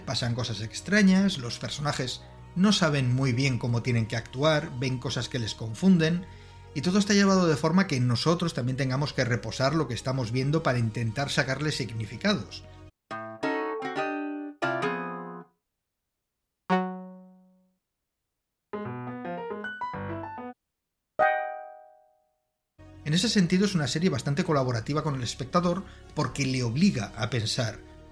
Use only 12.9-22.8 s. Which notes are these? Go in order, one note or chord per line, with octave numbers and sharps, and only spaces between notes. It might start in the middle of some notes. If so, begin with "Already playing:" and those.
A2
C#4 D#4 F#4 A4
C4 F#4
D4 G4 D#5
C3 E4 F4 D5 A5
F3 B3 C4 G#4
F#3 F#4
G#3
B2
B3
F3
A#4
G#3
F#6
B5
G1
E4
A5
B3
D#5 F#5 G5